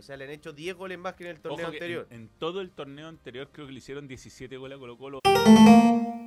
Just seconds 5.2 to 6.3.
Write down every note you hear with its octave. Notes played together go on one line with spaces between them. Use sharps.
G4
A#4
A3
A3
A#3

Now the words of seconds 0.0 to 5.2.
O sea, le han hecho 10 goles más que en el torneo Ojo anterior. En, en todo el torneo anterior creo que le hicieron 17 goles a Colo Colo